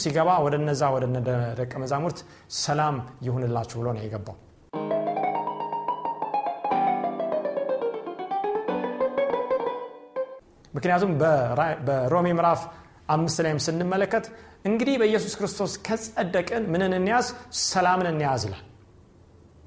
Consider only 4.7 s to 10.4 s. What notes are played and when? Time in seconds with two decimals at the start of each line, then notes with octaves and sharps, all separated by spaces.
4.73 D#3 G#3
4.91 E5
5.07 F5
5.16 G5
5.23 F#5
5.35 A#5
5.47 B5
5.60 A#5
5.72 A#5
5.88 B5
6.05 A#5
6.22 A5
6.34 G#5
6.46 F5
6.64 G#5
6.70 E3 G3 B3 D4 G5
6.87 F#5
7.04 F5
7.20 E5
7.32 D#5
7.45 D5
7.57 C#5
7.69 C5
7.82 A#4
7.94 A4
8.06 F4
8.19 F#4
8.31 G4
8.44 G#4
8.55 A4
8.68 F#3 B3 D4 B4
8.84 B4
9.00 C5
9.18 C#5
9.30 A#4
9.33 B4
9.50 C5
9.60 A#4
9.66 B4
10.16 C5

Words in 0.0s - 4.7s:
ሲገባ ወደ እነዛ ወደ ደቀ መዛሙርት ሰላም ይሁንላችሁ ብሎ ነው የገባው።